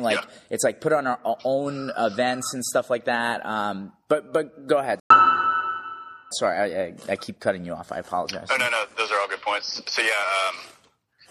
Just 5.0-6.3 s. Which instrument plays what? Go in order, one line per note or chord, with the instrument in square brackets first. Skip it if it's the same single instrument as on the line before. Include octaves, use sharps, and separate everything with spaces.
[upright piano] E6 F#6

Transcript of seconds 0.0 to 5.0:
Like yeah. it's like put on our own events and stuff like that. Um, but but go ahead.